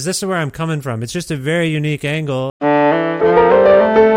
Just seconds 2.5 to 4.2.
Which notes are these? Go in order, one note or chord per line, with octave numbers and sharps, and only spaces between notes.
D3
E3
F3 A4
A#4
G3 C5
D5
A3
A4